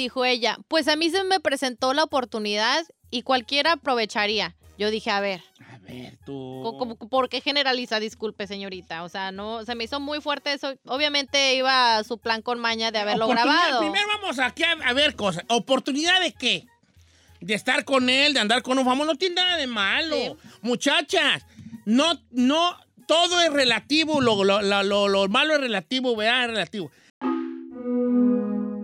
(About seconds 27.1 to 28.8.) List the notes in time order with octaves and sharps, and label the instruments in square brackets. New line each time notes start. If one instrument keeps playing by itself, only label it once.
[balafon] C4 E4 F#4
[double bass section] B3
[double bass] G#3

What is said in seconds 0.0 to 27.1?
dijo ella, pues a mí se me presentó la oportunidad y cualquiera aprovecharía. Yo dije, a ver, A ver, tú. ¿por qué generaliza? Disculpe, señorita. O sea, no, se me hizo muy fuerte eso. Obviamente iba a su plan con maña de haberlo grabado. Primero vamos aquí a, a ver cosas. ¿Oportunidad de qué? De estar con él, de andar con un famoso. No tiene nada de malo. Sí. Muchachas, no, no, todo es relativo. Lo, lo- lo- lo- lo malo es relativo, ¿verdad? Es relativo.